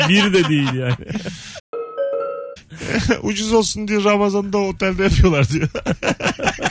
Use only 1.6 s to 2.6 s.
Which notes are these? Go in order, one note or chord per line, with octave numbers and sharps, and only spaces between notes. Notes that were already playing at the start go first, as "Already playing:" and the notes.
A#4
C#5
A#4
B4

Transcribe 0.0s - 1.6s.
Bir de değil yani.